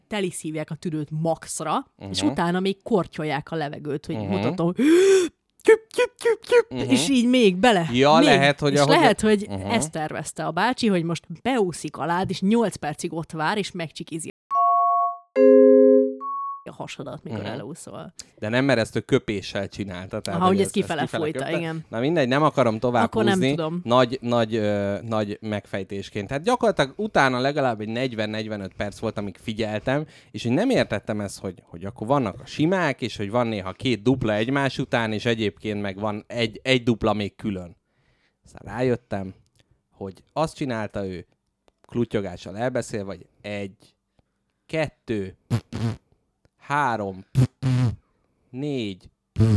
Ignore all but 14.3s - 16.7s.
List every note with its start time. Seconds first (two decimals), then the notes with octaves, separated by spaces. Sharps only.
14.51 F5 C#6
15.36 C4 G#4 C5
16.21 C#6